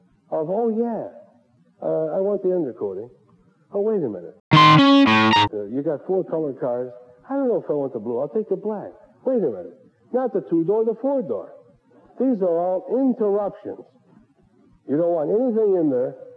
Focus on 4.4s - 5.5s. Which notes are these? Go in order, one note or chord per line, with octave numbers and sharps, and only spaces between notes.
D#3 C6
C#4
A2
G#2 A#5